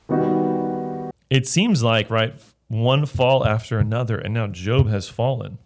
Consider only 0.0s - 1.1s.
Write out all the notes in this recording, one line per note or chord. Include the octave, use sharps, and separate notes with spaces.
D#3 G3 B3 D#4 F#4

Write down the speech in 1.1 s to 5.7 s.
it seems like right one fall after another, and now Job has fallen.